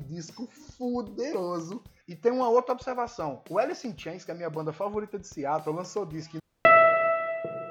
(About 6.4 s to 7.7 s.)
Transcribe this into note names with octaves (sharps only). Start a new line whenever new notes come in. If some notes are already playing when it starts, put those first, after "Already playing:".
E5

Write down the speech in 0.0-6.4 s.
disco fuderoso. E tem uma outra observação. O Alice in Chains, que é a minha banda favorita de Seattle, lançou disco em